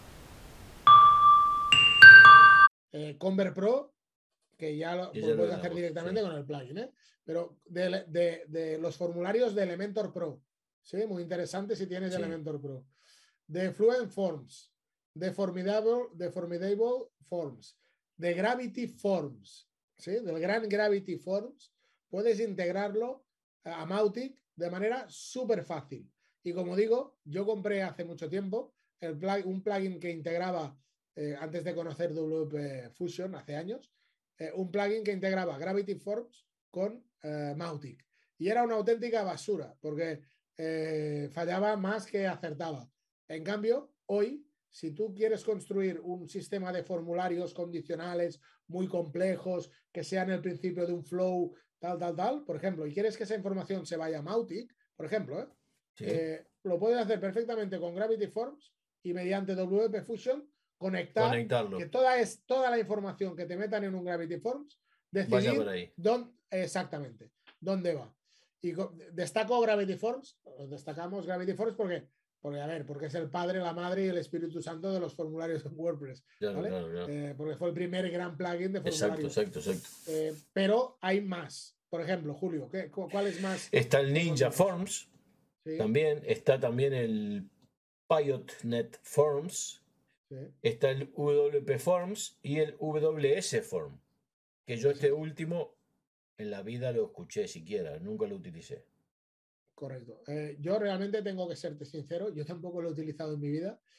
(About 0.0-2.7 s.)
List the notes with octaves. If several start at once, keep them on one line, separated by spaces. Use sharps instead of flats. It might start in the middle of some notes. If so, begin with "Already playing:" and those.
D6
F7
G6
D6